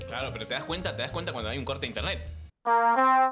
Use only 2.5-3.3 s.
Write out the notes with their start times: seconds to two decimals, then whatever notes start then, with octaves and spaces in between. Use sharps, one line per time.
2.65 A#3
2.95 C4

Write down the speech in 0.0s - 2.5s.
Claro, pero te das cuenta, te das cuenta cuando hay un corte de internet.